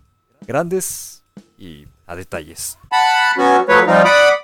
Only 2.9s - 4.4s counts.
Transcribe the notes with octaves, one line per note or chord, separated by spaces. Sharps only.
F#5 A5 B5
F#3 B3 C#4 F#4
F3 F#3 A3 B4 C#5
F3 G3 C4 D#4 F4
D5 F#5 B5 D6 D#6